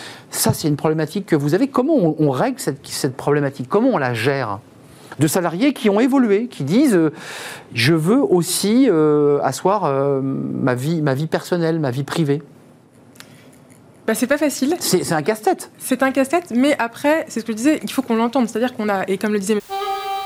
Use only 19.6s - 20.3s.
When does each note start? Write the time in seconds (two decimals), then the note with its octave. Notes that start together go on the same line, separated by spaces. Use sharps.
19.71 G4
19.81 G#4
19.87 G4